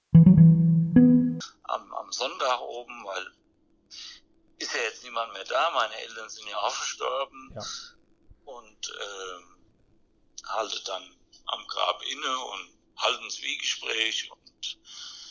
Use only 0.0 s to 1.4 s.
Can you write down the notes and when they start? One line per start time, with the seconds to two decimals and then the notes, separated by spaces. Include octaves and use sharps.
0.14 E3
0.26 F#3
0.37 E3
0.96 B3